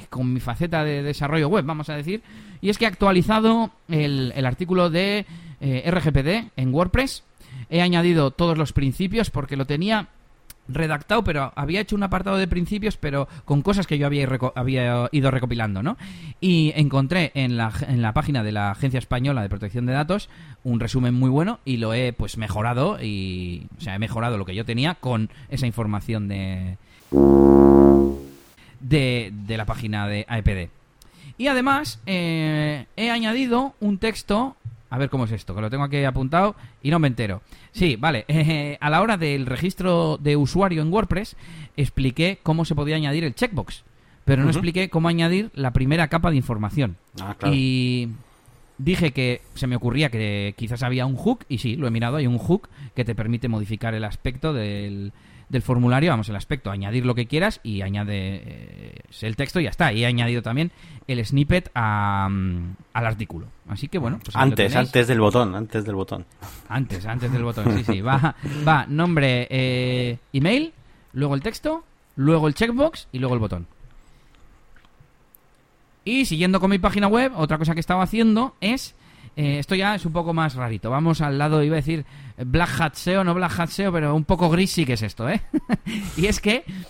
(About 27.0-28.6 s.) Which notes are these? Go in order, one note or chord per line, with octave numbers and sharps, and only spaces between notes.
C#2